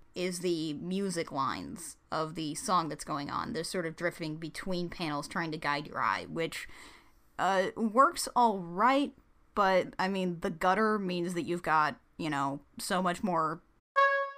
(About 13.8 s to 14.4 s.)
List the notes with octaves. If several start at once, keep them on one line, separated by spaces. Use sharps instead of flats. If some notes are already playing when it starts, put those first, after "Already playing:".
C#5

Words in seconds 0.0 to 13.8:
is the music lines of the song that's going on. They're sort of drifting between panels, trying to guide your eye, which uh, works all right. But I mean, the gutter means that you've got you know so much more